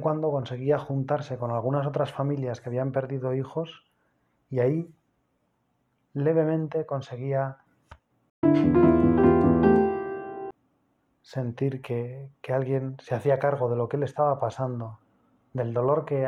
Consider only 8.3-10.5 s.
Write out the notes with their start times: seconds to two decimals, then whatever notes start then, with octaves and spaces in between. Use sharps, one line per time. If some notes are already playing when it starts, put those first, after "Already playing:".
8.43 D3 E4
8.64 E2
8.75 F4
8.83 E2 E4
9.03 E2
9.18 G4
9.23 E2 F4
9.44 E2
9.63 A3 G4